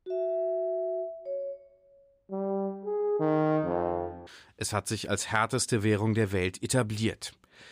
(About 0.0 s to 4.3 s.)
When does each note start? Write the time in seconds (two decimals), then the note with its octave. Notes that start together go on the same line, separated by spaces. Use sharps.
0.06 F#4 E5
1.26 C#5
2.30 G3
2.85 G#4
3.19 D#3
3.64 F2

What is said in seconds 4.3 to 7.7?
Es hat sich als härteste Währung der Welt etabliert.